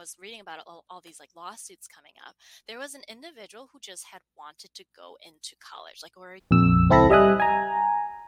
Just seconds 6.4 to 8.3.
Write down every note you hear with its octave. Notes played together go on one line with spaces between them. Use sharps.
A#1 F2 E6
C#2 C4 E4 A4 B5 A#6
G3 D#5 E5 G#5 D#6 F#6
G#5 A#5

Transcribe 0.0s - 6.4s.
was reading about all, all, these like lawsuits coming up. There was an individual who just had wanted to go into college, like or a